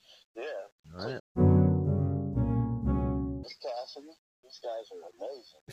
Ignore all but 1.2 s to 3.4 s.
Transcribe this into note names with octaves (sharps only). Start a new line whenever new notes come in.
F#2 D3 F#3 B3
F#2 C#3 G3
B1 A#2 A#3 C#4
C#2 B2 F#3 C#4